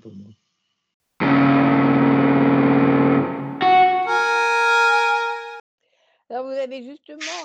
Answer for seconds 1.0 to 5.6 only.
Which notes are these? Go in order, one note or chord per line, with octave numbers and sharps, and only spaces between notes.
G2 C#3
F#4
A#4 G#5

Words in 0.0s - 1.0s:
pour moi.